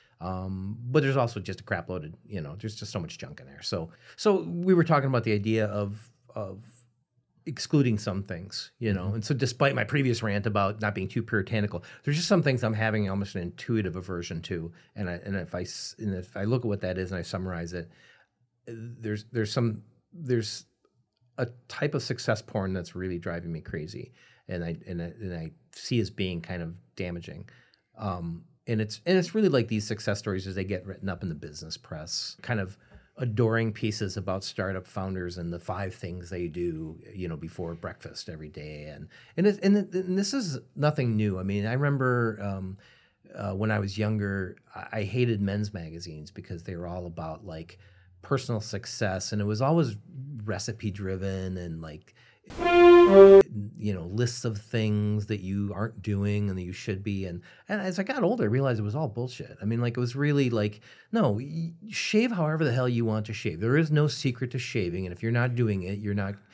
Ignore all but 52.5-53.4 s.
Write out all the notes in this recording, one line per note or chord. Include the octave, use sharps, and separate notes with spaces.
F4
G3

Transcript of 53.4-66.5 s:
you know lists of things that you aren't doing and that you should be and and as i got older i realized it was all bullshit. I mean like it was really like no shave however the hell you want to shave. There is no secret to shaving and if you're not doing it you're not